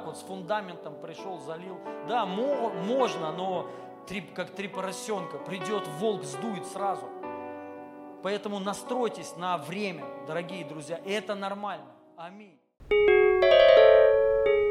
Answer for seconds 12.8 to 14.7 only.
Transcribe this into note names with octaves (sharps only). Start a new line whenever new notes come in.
G#4
F#4
C#5 E5
C5 D#5
C#5 E5
C5 D#5
A4 C#5
G#4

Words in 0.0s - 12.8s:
вот с фундаментом пришел, залил. Да, можно, но три, как три поросенка. Придет волк, сдует сразу. Поэтому настройтесь на время, дорогие друзья. Это нормально. Аминь.